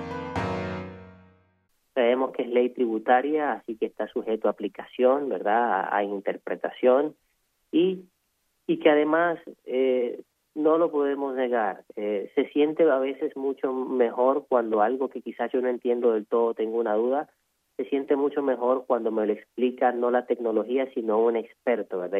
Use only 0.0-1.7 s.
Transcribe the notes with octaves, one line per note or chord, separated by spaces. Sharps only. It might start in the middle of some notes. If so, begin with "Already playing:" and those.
Already playing: F2 D#3 A#3
B4
F#2 D#3 F#3 A#3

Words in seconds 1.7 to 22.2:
Sabemos que es ley tributaria, así que está sujeto a aplicación, ¿verdad?, a, interpretación y, y que además eh, no lo podemos negar. Eh, se siente a veces mucho mejor cuando algo que quizás yo no entiendo del todo, tengo una duda, se siente mucho mejor cuando me lo explica no la tecnología, sino un experto, ¿verdad?